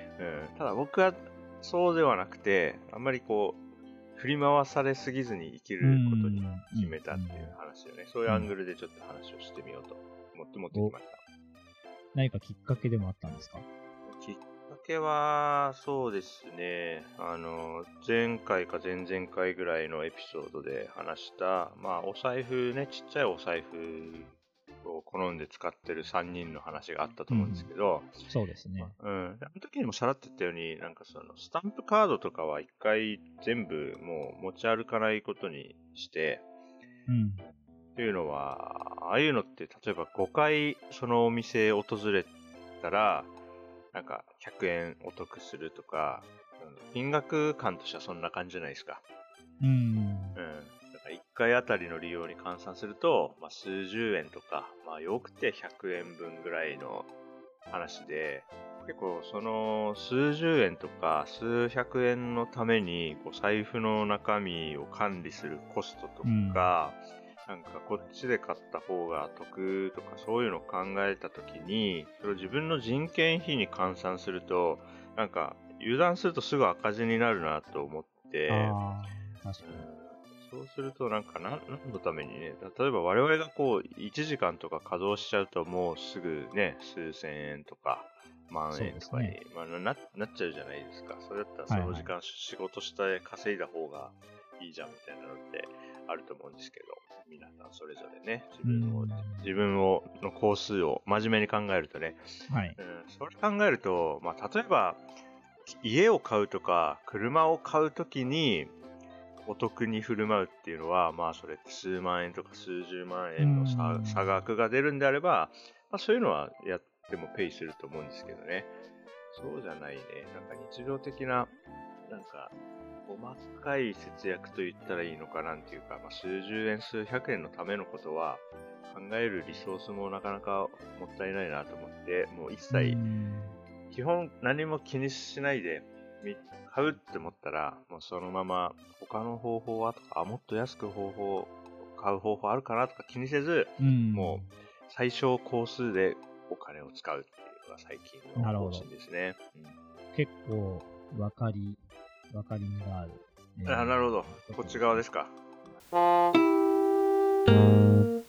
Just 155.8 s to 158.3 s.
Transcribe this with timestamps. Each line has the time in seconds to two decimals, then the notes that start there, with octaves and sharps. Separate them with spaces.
155.93 F3
156.35 E4 G4
157.48 G#2 A#3